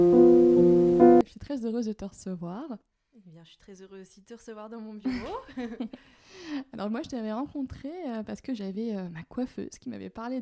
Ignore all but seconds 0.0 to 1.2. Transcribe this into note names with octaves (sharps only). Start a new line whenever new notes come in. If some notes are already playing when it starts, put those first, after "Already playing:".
Already playing: F3
B3 F4
F3
B3 F4